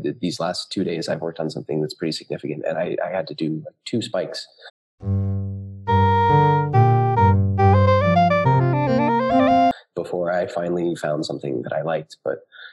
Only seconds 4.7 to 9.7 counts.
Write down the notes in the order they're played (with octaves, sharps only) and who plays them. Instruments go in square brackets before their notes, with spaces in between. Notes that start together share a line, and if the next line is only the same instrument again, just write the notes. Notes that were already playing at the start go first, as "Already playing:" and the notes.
[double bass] G2
[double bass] G2 [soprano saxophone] A#4
[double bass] D3
[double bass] A#2 [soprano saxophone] G4
[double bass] G2 [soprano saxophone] A#4
[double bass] G2 [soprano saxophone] G4
[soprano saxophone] C5
C5
[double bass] F3 [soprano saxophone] D5
[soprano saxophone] F5
D5
[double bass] C3 [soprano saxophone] A#4
[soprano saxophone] F4
D4
[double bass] A#3 [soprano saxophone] C4
[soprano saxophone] D4
A#4
C5
[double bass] C4 [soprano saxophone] F5
[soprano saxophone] D5
F5